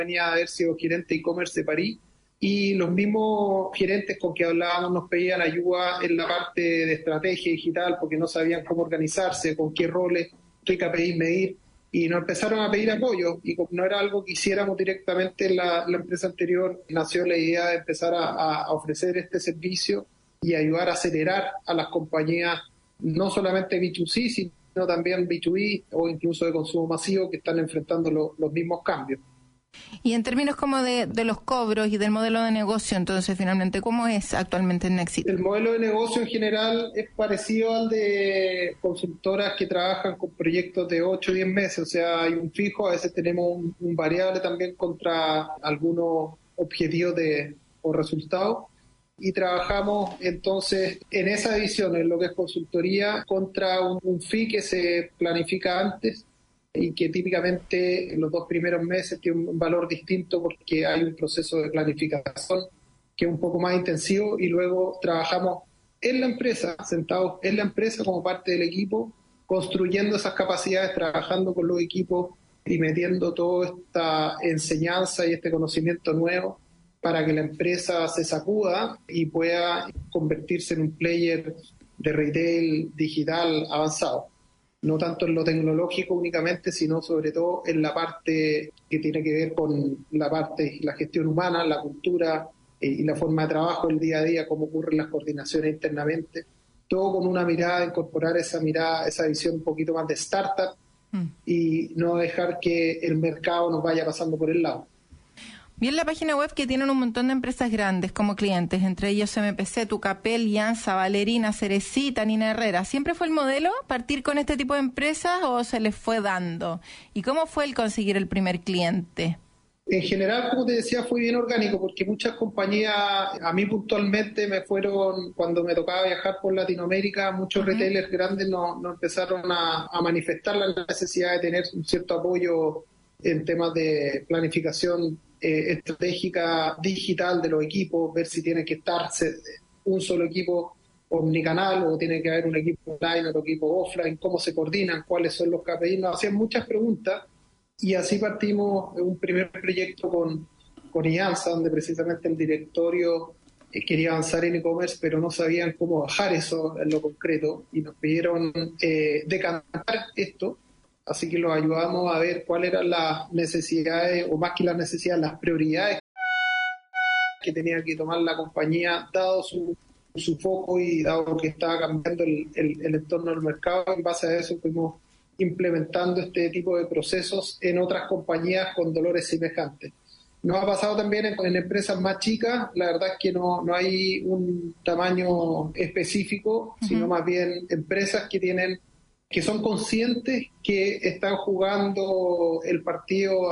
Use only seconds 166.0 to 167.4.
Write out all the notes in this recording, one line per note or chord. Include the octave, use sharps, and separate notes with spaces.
F#5
F#5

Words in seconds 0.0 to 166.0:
venía a haber sido gerente e-commerce de París y los mismos gerentes con que hablábamos nos pedían ayuda en la parte de estrategia digital porque no sabían cómo organizarse, con qué roles, qué KPI medir y nos empezaron a pedir apoyo y como no era algo que hiciéramos directamente en la, empresa anterior, nació la idea de empezar a ofrecer este servicio y ayudar a acelerar a las compañías, no solamente B2C, sino también B2B o incluso de consumo masivo que están enfrentando los mismos cambios. Y en términos como de, los cobros y del modelo de negocio, entonces finalmente, ¿cómo es actualmente en Nexit? El modelo de negocio en general es parecido al de consultoras que trabajan con proyectos de 8 o 10 meses, o sea, hay un fijo, a veces tenemos un, un variable también contra algunos objetivos de, o resultados y trabajamos entonces en esa división, en lo que es consultoría, contra un, fee que se planifica antes y que típicamente en los dos primeros meses tiene un valor distinto porque hay un proceso de planificación que es un poco más intensivo y luego trabajamos en la empresa, sentados en la empresa como parte del equipo, construyendo esas capacidades, trabajando con los equipos y metiendo toda esta enseñanza y este conocimiento nuevo para que la empresa se sacuda y pueda convertirse en un player de retail digital avanzado. no tanto en lo tecnológico únicamente, sino sobre todo en la parte que tiene que ver con la parte, la gestión humana, la cultura eh, y la forma de trabajo, el día a día, cómo ocurren las coordinaciones internamente, todo con una mirada, incorporar esa mirada, esa visión un poquito más de startup mm. y no dejar que el mercado nos vaya pasando por el lado. Bien la página web que tienen un montón de empresas grandes como clientes, entre ellos MPC, Tucapel, Lianza, Valerina, Cerecita, Nina Herrera. ¿Siempre fue el modelo partir con este tipo de empresas o se les fue dando? ¿Y cómo fue el conseguir el primer cliente? En general, como te decía, fue bien orgánico porque muchas compañías, a mí puntualmente me fueron, cuando me tocaba viajar por Latinoamérica, muchos retailers grandes nos no empezaron a, a manifestar la necesidad de tener un cierto apoyo en temas de planificación eh, estratégica digital de los equipos, ver si tiene que estar un solo equipo omnicanal o tiene que haber un equipo online, otro equipo offline, cómo se coordinan, cuáles son los KPIs. Nos hacían muchas preguntas y así partimos un primer proyecto con, con IANSA, donde precisamente el directorio eh, quería avanzar en e-commerce, pero no sabían cómo bajar eso en lo concreto y nos pidieron eh, decantar esto Así que los ayudamos a ver cuáles eran las necesidades, o más que las necesidades, las prioridades